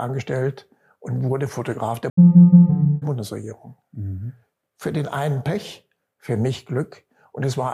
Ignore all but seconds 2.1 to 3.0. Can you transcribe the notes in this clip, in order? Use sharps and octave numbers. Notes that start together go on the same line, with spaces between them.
F3
F3
F3
D3